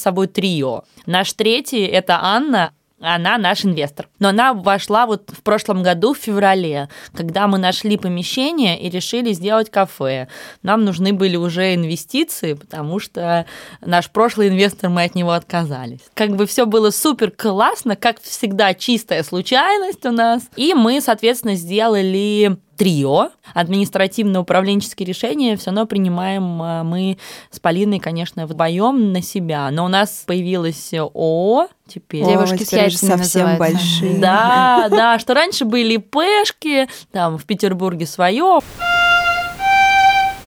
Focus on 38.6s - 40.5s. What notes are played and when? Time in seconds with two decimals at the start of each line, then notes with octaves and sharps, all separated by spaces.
38.82 F5
39.61 G5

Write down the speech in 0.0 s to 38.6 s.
собой трио. Наш третий— это Анна, она наш инвестор. Но она вошла вот в прошлом году, в феврале, когда мы нашли помещение и решили сделать кафе. Нам нужны были уже инвестиции, потому что наш прошлый инвестор, мы от него отказались. Как бы все было супер классно, как всегда, чистая случайность у нас. И мы, соответственно, сделали трио. Административно-управленческие решения все равно принимаем а, мы с Полиной, конечно, вдвоем на себя. Но у нас появилось ООО теперь. О, Девушки с теперь же яйцами совсем называется. большие. Да, да, что раньше были пешки, там в Петербурге свое,